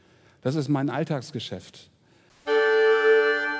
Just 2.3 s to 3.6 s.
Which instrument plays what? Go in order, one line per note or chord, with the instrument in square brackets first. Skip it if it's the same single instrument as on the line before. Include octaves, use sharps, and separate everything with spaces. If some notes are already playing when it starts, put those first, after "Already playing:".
[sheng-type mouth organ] D4 D5 G5 [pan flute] A4